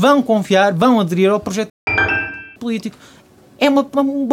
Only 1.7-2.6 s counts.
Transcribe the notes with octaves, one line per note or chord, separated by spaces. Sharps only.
D7
G6
E7